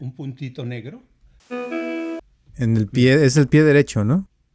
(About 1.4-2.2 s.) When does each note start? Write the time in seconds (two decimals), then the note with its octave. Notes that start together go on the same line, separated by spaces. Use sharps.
1.51 B3
1.71 E4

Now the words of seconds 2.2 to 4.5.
En el pie, es el pie derecho, ¿no?